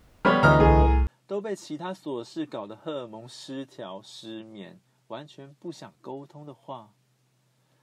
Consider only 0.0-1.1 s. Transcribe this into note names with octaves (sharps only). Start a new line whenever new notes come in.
G3 B3 C#5 F6
D2 E3 D#5 A#5 F6
C2 A2 G#4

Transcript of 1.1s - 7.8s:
都被其他琐事搞得荷尔蒙失调、失眠，完全不想沟通的话，